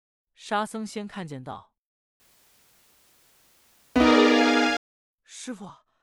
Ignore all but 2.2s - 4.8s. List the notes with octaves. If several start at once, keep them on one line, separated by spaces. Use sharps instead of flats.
B3 D#4 G#4 A#4 D5
F5 G#5